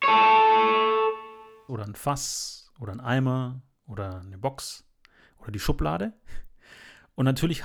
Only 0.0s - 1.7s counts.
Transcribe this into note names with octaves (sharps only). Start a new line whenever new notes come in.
A4 C#5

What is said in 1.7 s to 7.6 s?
oder ein Fass oder ein Eimer oder eine Box oder die Schublade. Und natürlich